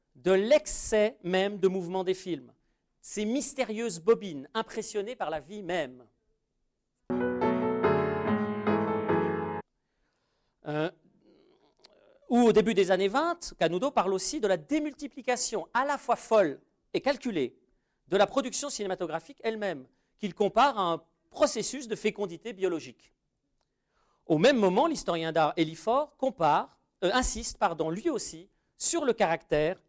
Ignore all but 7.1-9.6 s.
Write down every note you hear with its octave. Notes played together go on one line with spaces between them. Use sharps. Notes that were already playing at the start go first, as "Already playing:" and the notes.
Already playing: E2 B2 F#3
B4
B2 F#3 A3 A4
A4
F#2 D3 A3 G#4
A2 G#3
G#2 E3 A3 G#4
A4
F#2 E3 A3 G#4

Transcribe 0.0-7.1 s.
de l'excès même de mouvement des films, ces mystérieuses bobines impressionnées par la vie même.